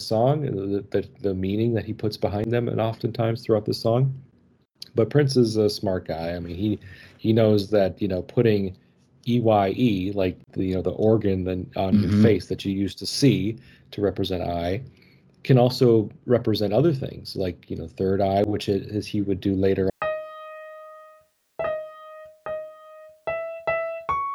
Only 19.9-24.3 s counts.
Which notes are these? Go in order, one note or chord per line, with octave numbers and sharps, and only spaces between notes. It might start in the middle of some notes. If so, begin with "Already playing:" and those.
D#5
E5
D#5
D#5
E5
E5
C#6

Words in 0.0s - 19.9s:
song, the, the the meaning that he puts behind them, and oftentimes throughout the song. But Prince is a smart guy. I mean, he he knows that you know putting E Y E like the you know the organ then on mm-hmm. your face that you used to see to represent eye, can also represent other things like you know third eye which is he would do later